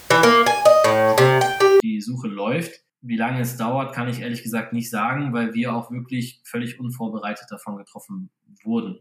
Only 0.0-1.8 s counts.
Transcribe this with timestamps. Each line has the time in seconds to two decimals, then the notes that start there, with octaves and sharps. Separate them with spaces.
0.10 E3
0.23 A#3
0.46 G#5
0.65 D#5
0.84 A2
1.18 C3
1.41 G5
1.60 G4